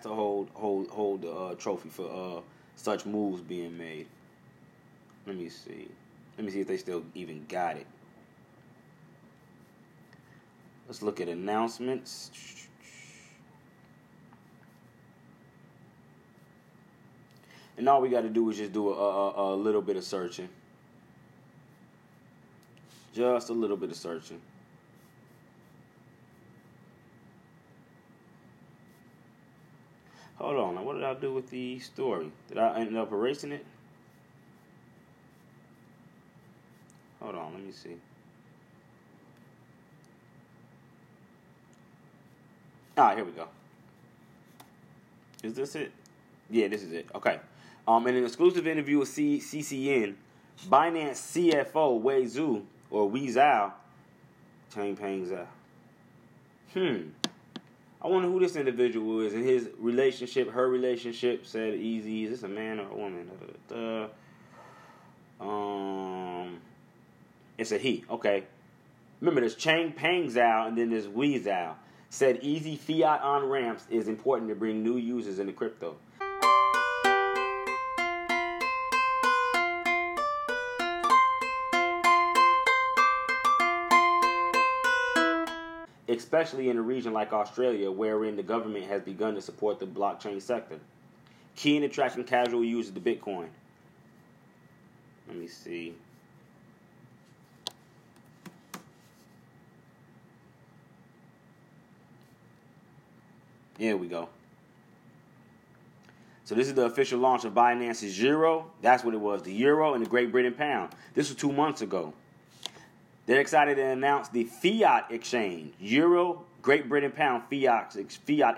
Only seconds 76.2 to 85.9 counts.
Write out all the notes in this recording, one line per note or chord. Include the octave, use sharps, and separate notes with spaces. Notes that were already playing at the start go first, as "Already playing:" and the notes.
Already playing: G4
D5 C6
B4
G4
C5
C5
F4
F4 B5
C5
C5
B4 C6
F4
F4
D5
B4
F4
D6
C5 C6
C5
F4
F4 C6
C5 C6
C5 C6
C5 D6
C5
D6
F4
F4 C6
C5
C5
B4
E4
E4